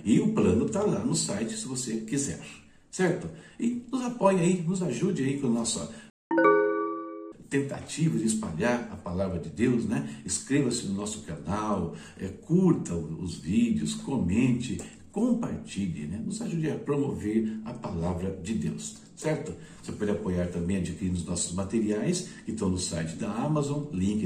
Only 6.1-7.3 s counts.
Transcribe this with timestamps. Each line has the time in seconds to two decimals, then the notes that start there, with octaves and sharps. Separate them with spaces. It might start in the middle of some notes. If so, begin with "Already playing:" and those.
6.31 E4
6.38 C5
6.44 G#4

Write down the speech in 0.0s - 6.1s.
E o plano está lá no site se você quiser, certo? E nos apoie aí, nos ajude aí com a nossa